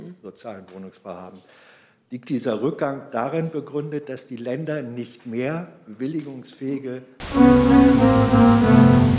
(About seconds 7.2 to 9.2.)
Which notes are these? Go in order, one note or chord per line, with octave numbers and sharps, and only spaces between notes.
D2 C#3 B3 C#4
B3 C#4
A1 G#2 A#3 C4
A#3 C4
G1 F2 C3 A3 B3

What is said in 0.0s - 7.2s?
sozialen Wohnungsbau haben, liegt dieser Rückgang darin begründet, dass die Länder nicht mehr bewilligungsfähige